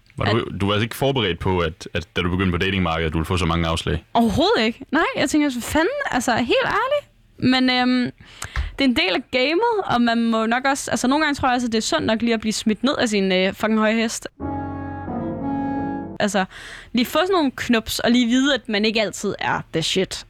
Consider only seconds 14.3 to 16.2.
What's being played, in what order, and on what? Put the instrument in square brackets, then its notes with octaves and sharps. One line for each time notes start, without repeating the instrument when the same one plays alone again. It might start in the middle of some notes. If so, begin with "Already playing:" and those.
[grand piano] F#1 F#2 D#3 [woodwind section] C#4
[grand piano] G#1 F#2 D3 F3 A#3 [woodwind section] B3
[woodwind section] E4
C#4
[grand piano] G2 E3 A3 D4